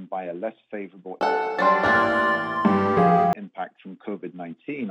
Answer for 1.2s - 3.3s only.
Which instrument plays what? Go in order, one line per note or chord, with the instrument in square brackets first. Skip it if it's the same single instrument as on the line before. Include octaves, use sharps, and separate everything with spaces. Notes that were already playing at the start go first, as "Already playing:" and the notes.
[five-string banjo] A4 F#5
[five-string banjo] F#3 G3 D4 [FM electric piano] C6 A6
[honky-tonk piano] A1 F6 F#6 [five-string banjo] A#3 E4 [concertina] D5
[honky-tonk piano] G2 [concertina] G4
[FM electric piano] F3 F5 [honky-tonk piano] G#4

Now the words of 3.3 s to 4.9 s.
impact from COVID-19